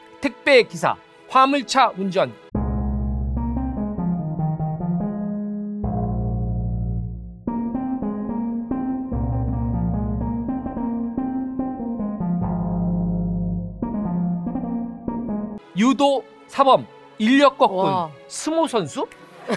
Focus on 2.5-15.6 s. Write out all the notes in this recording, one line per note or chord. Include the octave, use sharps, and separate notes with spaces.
C2 A#2 G#3
A#3
C4
G#3
F3
D#3
D#3
D#3
F3
G#3
A#1 G#2
A#3
C4
G#3
A#3
C4
C2 A#2 A#3
C4
G#3
A#3
F3
G#3
A#3
C4
C4
A#3
C4
C4
A#3
G#3
F3
G#1 G#2 F3
A#3
G#3
F3
A#3
C4
A#3
A#3
G#3